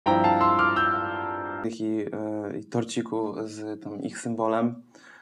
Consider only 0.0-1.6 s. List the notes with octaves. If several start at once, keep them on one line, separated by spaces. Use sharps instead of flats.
G2 F3 C4 E4 G5 A#5
F5 A5
C6 E6
D6 F6
E6 G6